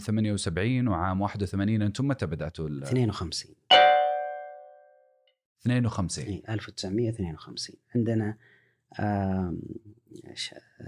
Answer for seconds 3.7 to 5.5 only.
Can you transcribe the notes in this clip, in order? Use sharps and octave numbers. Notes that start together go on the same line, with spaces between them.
C5 D5 F#5